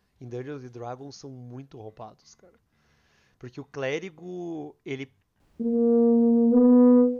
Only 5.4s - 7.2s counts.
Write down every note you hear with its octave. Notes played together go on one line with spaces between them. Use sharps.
A#3
B3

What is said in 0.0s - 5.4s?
em Dungeons Dragons são muito roubados, cara. Porque o clérigo, ele